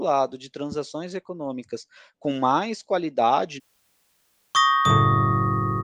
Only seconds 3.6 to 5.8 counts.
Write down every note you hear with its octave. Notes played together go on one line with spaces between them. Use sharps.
C#6 D#6 G6 A#6
F#1 A2 D#6